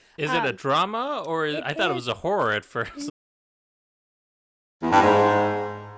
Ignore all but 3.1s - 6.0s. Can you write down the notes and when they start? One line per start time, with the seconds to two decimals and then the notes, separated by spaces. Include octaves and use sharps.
4.82 E2
4.91 G2
5.00 G#2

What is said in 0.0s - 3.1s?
Is it a Um, drama or is, I thought it was a horror at first?